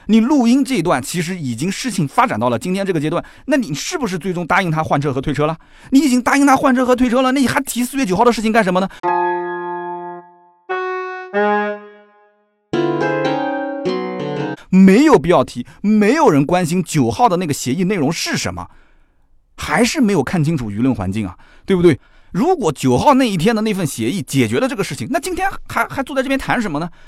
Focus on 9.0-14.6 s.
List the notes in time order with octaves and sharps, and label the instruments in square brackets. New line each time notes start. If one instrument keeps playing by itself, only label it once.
[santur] F3 G#5
[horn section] F#4
G#3
[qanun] D3 B3 E4 F4
G#4 C5 E5
C#4 D#4 G5
F#3 B3 C6
D3
C#3 D#4